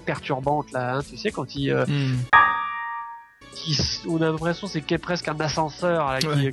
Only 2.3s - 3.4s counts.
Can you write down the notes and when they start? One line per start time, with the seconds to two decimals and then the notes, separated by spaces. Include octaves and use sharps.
2.33 A#5 D6 D#6 G#6 A#6